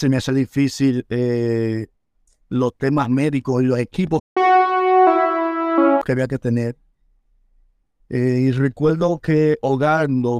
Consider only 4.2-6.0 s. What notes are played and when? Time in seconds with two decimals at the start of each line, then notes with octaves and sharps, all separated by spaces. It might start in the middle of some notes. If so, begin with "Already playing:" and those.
4.36 F#4
5.07 E4
5.78 C#4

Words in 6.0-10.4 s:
que había que tener. Eh, y recuerdo que Hogando